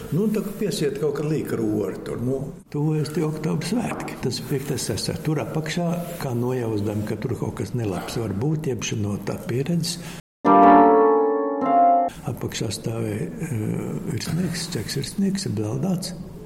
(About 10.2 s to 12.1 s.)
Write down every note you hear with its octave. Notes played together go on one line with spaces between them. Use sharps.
G3 A#3 D4
C#4 A4 B5
C4 F5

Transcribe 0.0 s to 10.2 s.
Nu, tā kā piesiet kaut kā līka rori tur, nu, tuvojas tie oktobra svētki. Tas ir 5. sesā. Tur apakšā, kā nojausdam, ka tur kaut kas nelabs var būt, iepši no tā pieredzes,